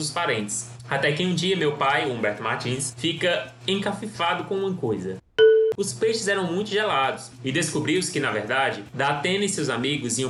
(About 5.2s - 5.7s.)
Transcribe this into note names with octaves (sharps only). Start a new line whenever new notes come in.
A4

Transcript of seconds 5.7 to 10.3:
Os peixes eram muito gelados e descobriu-se que, na verdade, Datena e seus amigos iam